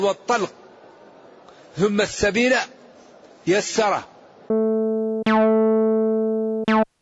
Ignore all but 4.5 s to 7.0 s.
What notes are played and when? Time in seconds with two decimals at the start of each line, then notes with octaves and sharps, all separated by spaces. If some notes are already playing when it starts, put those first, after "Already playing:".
Already playing: A3
5.26 A3
6.68 A3